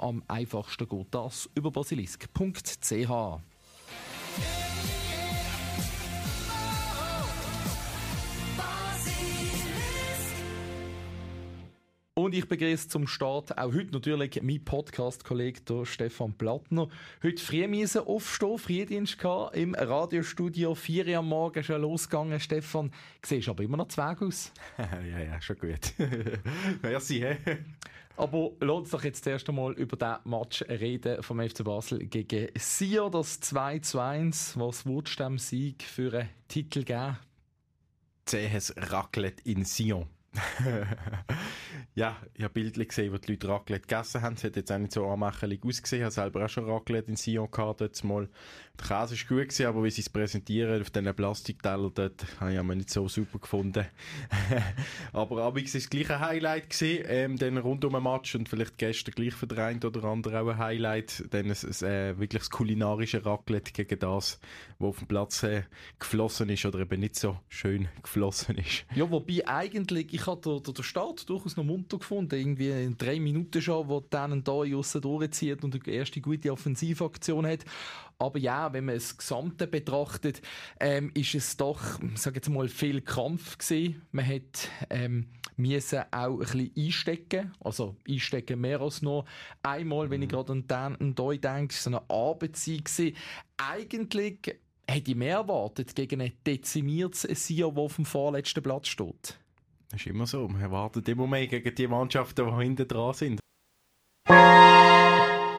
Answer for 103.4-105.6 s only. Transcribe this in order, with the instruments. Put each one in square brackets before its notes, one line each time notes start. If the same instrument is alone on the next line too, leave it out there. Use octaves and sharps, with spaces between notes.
[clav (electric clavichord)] F3 C#5 [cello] G#4 [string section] F5 A#5 C6